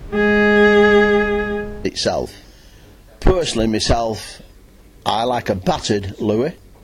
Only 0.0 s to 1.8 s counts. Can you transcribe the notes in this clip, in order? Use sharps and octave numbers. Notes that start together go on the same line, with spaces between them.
G#3 G#4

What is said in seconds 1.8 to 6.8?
itself. Personally, myself, I like a battered lure,